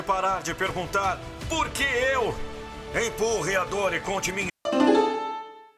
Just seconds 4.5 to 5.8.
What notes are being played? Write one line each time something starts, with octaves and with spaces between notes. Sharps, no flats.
D5
C4
D4
G#4
A4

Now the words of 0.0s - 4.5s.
parar de perguntar: por que eu? Empurre a dor e conte minha